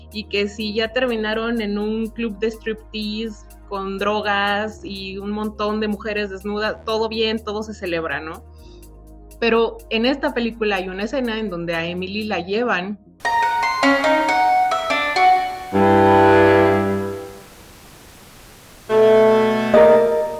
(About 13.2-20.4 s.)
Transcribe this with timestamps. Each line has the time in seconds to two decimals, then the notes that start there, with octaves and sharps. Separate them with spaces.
13.25 A#5
13.42 F#5
13.63 C6
13.83 C#4
14.04 D#4
14.29 F#5
14.71 E5
14.90 D4
15.16 F#4
15.74 G2 E4
18.90 B2 A3
19.74 A#4 D5 D#5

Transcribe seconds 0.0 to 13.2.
y que si ya terminaron en un club de striptease con drogas y un montón de mujeres desnudas, todo bien, todo se celebra, ¿no? Pero en esta película hay una escena en donde a Emily la llevan